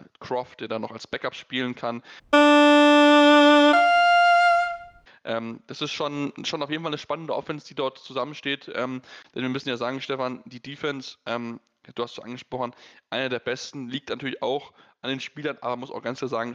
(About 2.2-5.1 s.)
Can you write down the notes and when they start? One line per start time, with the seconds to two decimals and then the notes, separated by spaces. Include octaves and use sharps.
2.33 D4
3.73 F5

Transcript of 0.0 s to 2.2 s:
Croft, der da noch als Backup spielen kann.